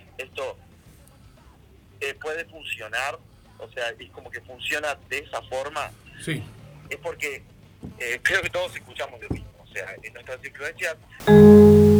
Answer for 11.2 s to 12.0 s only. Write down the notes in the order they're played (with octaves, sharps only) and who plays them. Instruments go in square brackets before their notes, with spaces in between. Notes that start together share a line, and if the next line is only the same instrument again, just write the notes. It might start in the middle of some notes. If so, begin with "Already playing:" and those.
[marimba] F#2 D#3 G#3 G#4